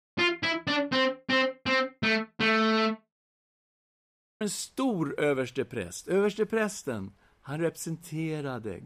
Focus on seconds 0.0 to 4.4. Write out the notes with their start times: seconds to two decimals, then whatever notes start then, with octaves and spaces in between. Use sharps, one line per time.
0.19 F4
0.43 E4
0.67 D4
0.92 C4
1.29 C4
1.66 C4
2.03 A3
2.40 A3